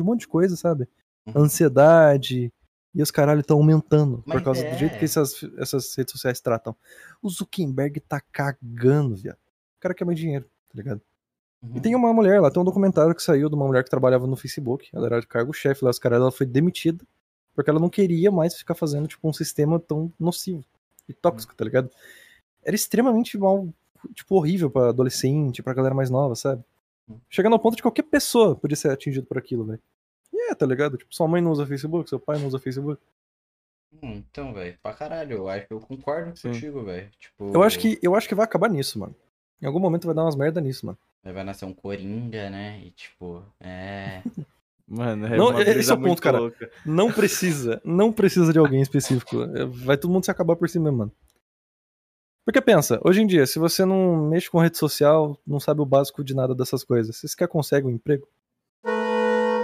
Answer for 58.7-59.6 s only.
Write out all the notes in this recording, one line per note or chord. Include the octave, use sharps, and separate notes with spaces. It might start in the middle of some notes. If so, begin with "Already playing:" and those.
A3 A#4 B4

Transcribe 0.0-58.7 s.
monte de coisa, sabe? Uhum. Ansiedade. E os caralho estão aumentando por Mas causa é. do jeito que essas, essas redes sociais tratam. O Zuckerberg tá cagando, viado. O cara quer mais dinheiro, tá ligado? uhum. E tem uma mulher lá, tem um documentário que saiu de uma mulher que trabalhava no Facebook. Ela era de cargo-chefe lá, os caras, ela foi demitida porque ela não queria mais ficar fazendo, tipo, um sistema tão nocivo e tóxico, tá ligado? Era extremamente mal, tipo, horrível pra adolescente, pra galera mais nova, sabe? Chegando ao ponto de qualquer pessoa podia ser atingido por aquilo, velho. É, tá ligado? Tipo, sua mãe não usa Facebook, seu pai não usa Facebook. Hum, então, velho, pra caralho, eu acho que eu concordo Sim. contigo, velho. Tipo, Eu acho que eu acho que vai acabar nisso, mano. Em algum momento vai dar umas merda nisso, mano. vai nascer um Coringa, né? E tipo, é. Mano, é Não, uma esse é o ponto, cara. louca. Não precisa, não precisa de alguém específico. Vai todo mundo se acabar por si mesmo, mano. Porque pensa, hoje em dia, se você não mexe com rede social, não sabe o básico de nada dessas coisas, você sequer consegue um emprego?